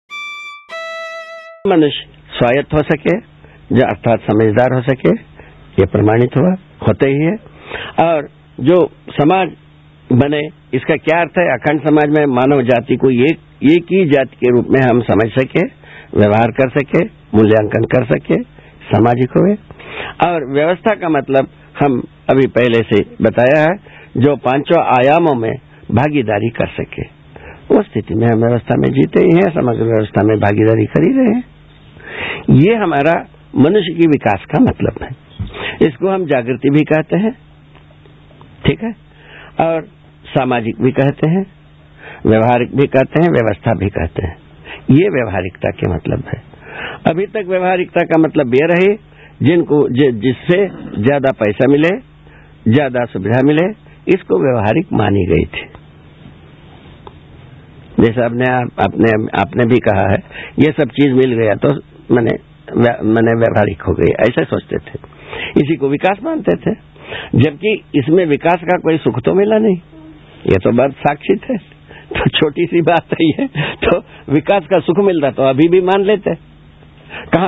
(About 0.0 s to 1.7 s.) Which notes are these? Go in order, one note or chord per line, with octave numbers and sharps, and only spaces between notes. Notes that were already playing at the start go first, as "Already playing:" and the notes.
D6
E5